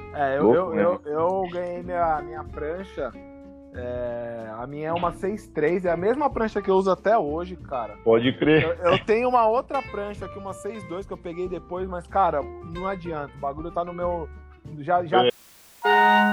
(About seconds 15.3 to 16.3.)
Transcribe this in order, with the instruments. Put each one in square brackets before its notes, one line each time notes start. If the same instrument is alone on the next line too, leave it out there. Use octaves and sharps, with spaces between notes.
[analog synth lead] G#3 [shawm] F#5 [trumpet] A#5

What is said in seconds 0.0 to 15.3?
É, eu, eu, eu, eu, ganhei minha, minha prancha. É, a minha é uma 6.3, é a mesma prancha que eu uso até hoje, cara. Pode crer. Eu, eu tenho uma outra prancha aqui, uma 6.2 que eu peguei depois, mas, cara, não adianta. O bagulho tá no meu. Já, já, é.